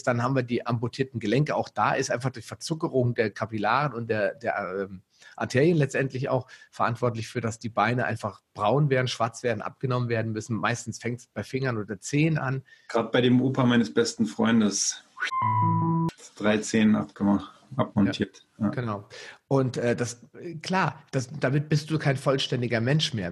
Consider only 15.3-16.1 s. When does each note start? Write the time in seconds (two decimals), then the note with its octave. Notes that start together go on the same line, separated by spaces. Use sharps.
15.31 C6
15.42 A2 B5
15.62 E3
15.82 E3